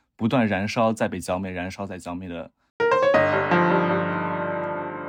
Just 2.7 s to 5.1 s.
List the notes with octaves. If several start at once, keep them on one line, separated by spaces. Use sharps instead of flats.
A#4
C5
C#5
G1 D#5
G2
F3
G2
G2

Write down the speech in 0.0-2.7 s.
不断燃烧再被浇灭、燃烧再浇灭的